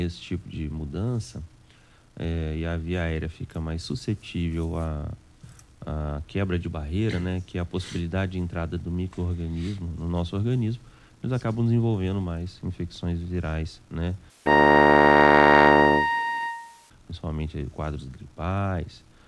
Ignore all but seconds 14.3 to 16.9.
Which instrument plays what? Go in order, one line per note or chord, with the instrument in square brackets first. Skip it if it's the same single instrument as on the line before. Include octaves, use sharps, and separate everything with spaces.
[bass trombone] D2 [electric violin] A#5